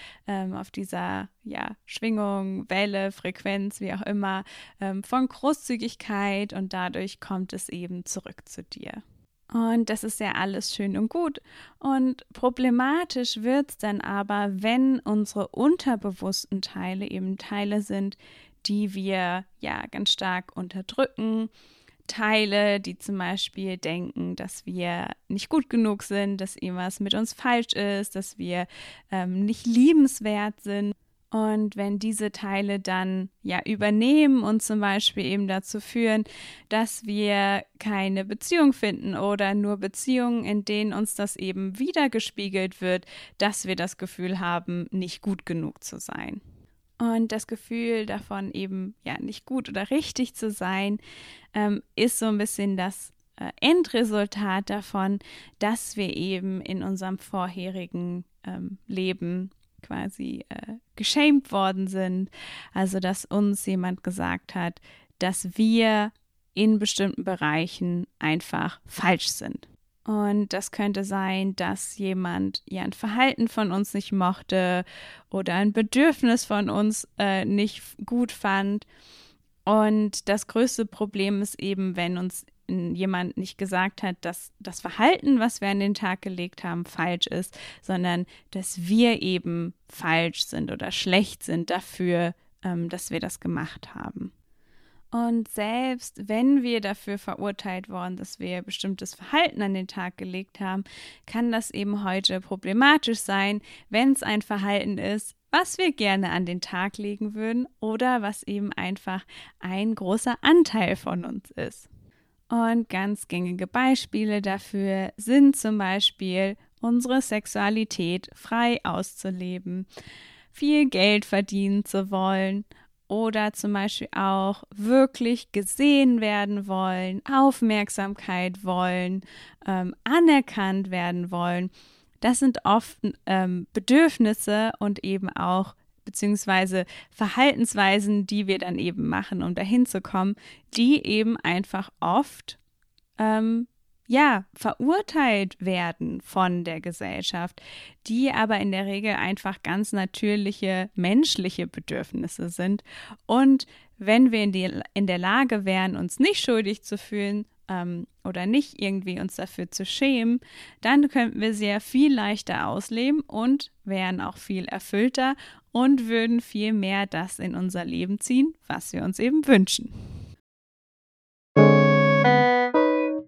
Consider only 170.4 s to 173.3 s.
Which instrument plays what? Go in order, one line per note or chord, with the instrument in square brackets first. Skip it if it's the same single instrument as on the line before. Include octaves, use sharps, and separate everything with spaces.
[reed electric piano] D3 G#3 C4 [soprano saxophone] C#5
[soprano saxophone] B3
[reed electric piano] D#4 C#5 [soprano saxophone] B4